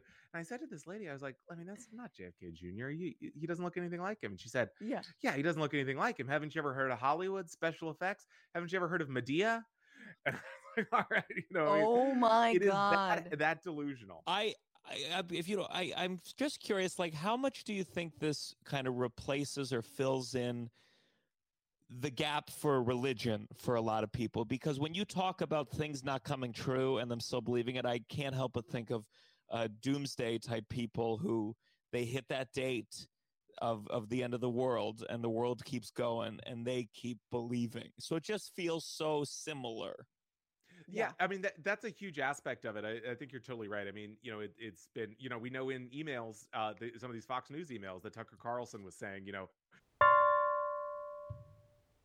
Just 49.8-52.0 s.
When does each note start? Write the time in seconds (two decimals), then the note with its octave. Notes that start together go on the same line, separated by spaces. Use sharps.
50.01 D5 C6 C#6 F6 A6